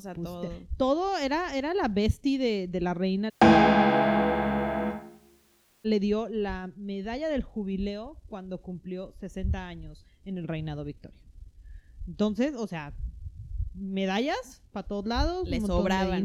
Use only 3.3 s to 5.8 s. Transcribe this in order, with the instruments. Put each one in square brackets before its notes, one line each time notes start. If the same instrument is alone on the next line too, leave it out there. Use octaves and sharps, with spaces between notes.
[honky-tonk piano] C#2 E3 A3 G5 G#5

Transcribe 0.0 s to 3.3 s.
sea, todo. Todo era, era la bestie de, de la reina.